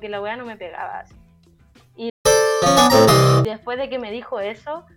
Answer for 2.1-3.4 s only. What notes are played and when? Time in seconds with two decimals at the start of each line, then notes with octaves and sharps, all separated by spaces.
2.26 A4 C5 D5
2.62 F3 C#4
2.77 B3 D4 C#5 G#5
2.90 A2 C4 A#5
3.07 C2 E3 D#5 C6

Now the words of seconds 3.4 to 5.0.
después de que me dijo eso,